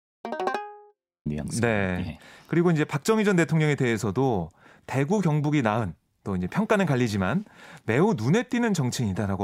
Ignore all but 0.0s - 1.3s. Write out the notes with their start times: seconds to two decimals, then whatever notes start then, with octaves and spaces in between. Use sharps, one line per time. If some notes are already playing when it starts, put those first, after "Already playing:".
0.25 A#3
0.32 D#4
0.40 F#3
0.47 C4
0.54 G#4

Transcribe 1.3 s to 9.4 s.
뉘앙스. 네. 예. 그리고 이제 박정희 전 대통령에 대해서도 대구 경북이 낳은 또 이제 평가는 갈리지만 매우 눈에 띄는 정치인이다라고